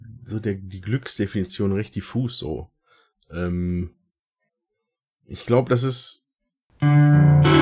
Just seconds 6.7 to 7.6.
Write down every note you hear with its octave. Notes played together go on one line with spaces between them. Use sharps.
D3
F2
D3 E4 F#4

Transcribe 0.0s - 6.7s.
so der, die Glücksdefinition recht diffus so. Ähm, ich glaube, das ist,